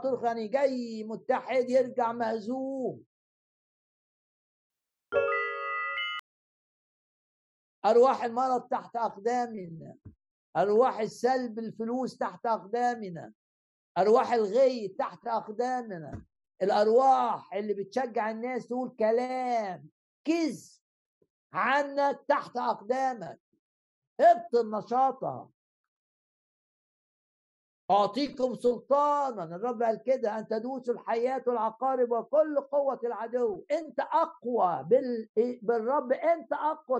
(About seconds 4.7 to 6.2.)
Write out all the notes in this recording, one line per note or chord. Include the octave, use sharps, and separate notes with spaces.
G#4 A#4 C#5 F6 E7
D#6 B6
C7 F#7